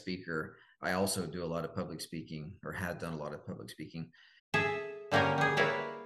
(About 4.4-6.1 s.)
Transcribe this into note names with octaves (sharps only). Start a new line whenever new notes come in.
G#4 A4 E5
D3 G3 A#3 C#4 A#4
G3 G#4
A#3 E4 B4 C#5 D5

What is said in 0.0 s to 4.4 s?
speaker. I also do a lot of public speaking, or had done a lot of public speaking.